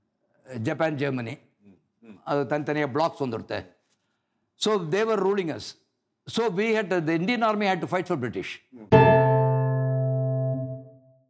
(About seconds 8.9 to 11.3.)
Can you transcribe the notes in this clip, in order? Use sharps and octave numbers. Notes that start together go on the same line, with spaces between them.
C3 A4 A5